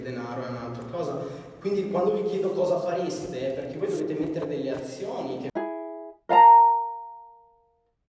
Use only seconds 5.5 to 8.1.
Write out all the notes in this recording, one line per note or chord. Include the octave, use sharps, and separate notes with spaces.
E4 G#4
A#4 F5 A5 A#5